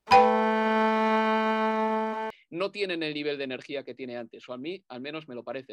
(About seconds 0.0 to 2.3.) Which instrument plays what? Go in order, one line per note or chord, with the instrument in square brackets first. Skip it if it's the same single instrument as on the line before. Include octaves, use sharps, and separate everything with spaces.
[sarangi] A3 [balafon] B4 G5 B5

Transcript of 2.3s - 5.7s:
No tienen el nivel de energía que tiene antes, o a mí al menos me lo parece.